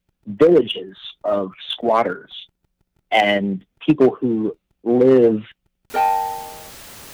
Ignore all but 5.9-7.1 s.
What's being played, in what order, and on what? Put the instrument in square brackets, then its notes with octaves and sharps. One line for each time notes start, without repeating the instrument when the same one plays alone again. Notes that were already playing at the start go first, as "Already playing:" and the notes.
[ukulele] A#4 D#5 G5 A5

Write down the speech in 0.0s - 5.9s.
villages of squatters and people who live